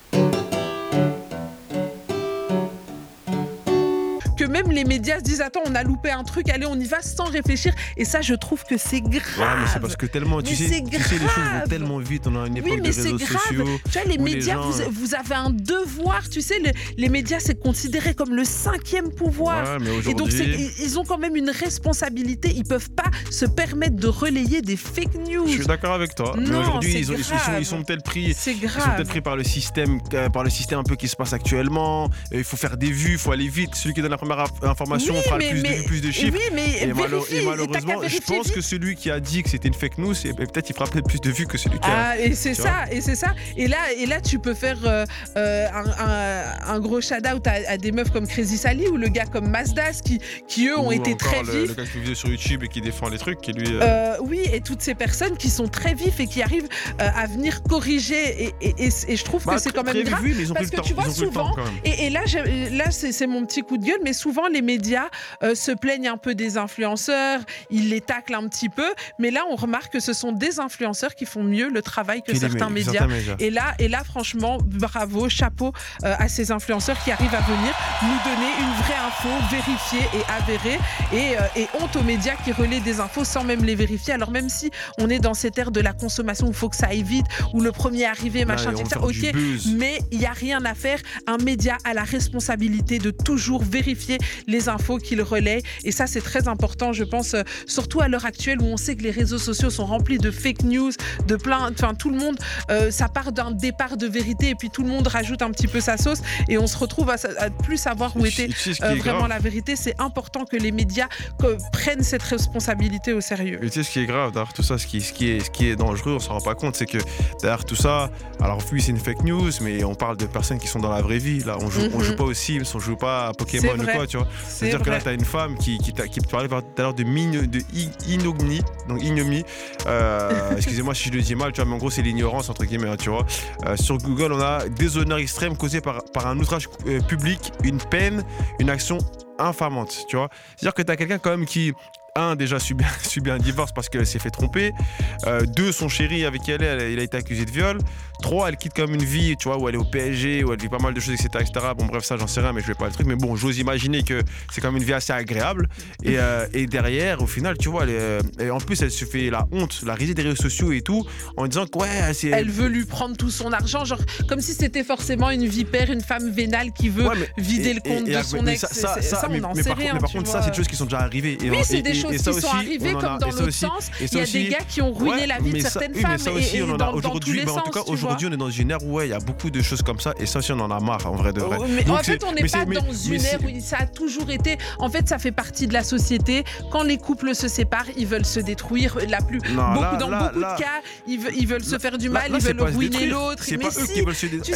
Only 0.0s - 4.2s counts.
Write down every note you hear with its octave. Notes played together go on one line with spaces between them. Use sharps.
D3 F#3 G4 B4
E4 G4
E2 E4 G4
D3 F#3
E2
D3 F#3
D2 E4 G4
D3 F#3
D2
F#3
D3
D2 D4 F#4